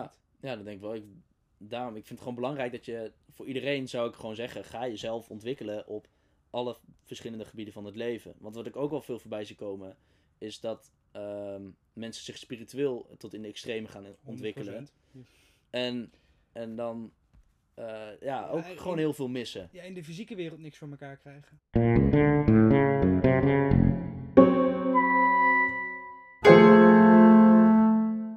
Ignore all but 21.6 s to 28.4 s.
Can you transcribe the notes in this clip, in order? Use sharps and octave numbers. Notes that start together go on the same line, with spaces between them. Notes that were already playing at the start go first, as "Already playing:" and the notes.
A#2
C#2
D3
A2
C#3
F#2
C3
C#3
F1
F#3 C4 C#5
B5
F3 A3 G#4 C5 C#7